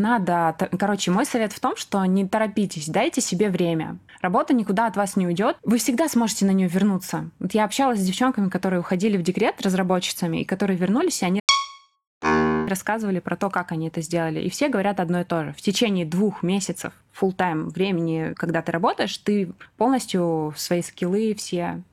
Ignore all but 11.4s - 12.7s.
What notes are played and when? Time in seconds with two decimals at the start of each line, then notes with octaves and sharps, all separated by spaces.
11.49 C#6
12.23 D#2